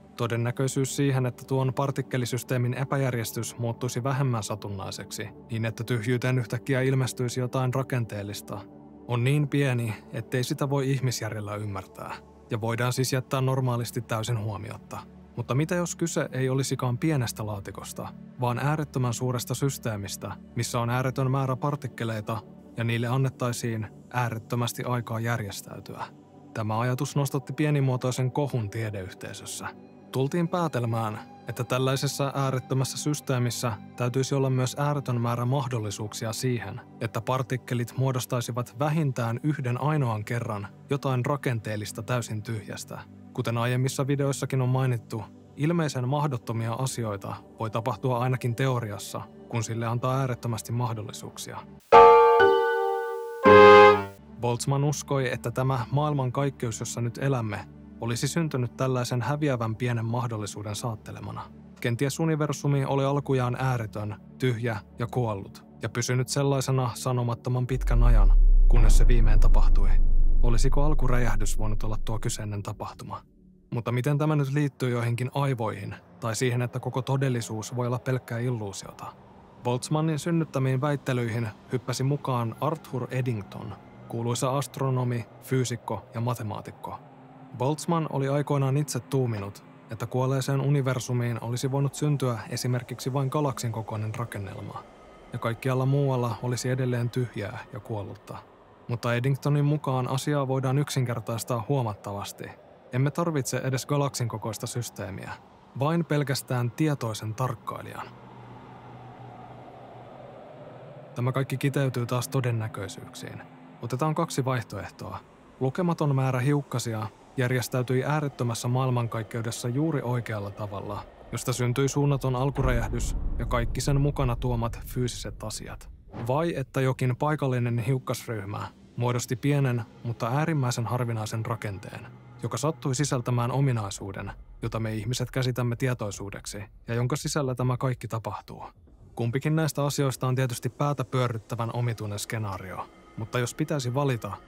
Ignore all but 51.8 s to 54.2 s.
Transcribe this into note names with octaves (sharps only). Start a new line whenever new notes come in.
A#4 C#5 F5 G5 A5 D6
G4 F#6
G2 G#4 C5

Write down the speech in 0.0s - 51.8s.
Todennäköisyys siihen, että tuon partikkelisysteemin epäjärjestys muuttuisi vähemmän satunnaiseksi, niin että tyhjyyteen yhtäkkiä ilmestyisi jotain rakenteellista, on niin pieni, ettei sitä voi ihmisjärjellä ymmärtää, ja voidaan siis jättää normaalisti täysin huomiotta. Mutta mitä jos kyse ei olisikaan pienestä laatikosta, vaan äärettömän suuresta systeemistä, missä on ääretön määrä partikkeleita ja niille annettaisiin äärettömästi aikaa järjestäytyä? Tämä ajatus nostatti pienimuotoisen kohun tiedeyhteisössä. Tultiin päätelmään, että tällaisessa äärettömässä systeemissä täytyisi olla myös ääretön määrä mahdollisuuksia siihen, että partikkelit muodostaisivat vähintään yhden ainoan kerran jotain rakenteellista täysin tyhjästä– Kuten aiemmissa videoissakin on mainittu, ilmeisen mahdottomia asioita voi tapahtua ainakin teoriassa, kun sille antaa äärettömästi mahdollisuuksia.